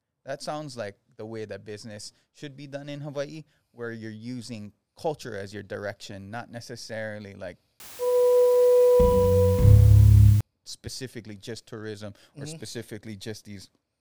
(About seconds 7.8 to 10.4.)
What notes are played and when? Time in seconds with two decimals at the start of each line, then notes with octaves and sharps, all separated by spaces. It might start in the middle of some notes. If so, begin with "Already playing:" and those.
8.01 B4
9.00 F#2
9.58 C#2 G#2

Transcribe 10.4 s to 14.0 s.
specifically just tourism or Mm-hmm. specifically just these